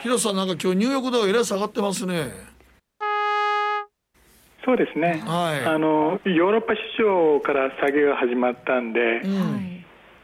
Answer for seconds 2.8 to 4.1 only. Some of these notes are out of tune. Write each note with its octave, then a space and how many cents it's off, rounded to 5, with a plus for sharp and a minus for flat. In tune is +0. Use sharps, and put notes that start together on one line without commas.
G#4 +5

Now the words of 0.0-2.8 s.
広瀬さんなんか今日ニューヨークダウえらい下がってますね。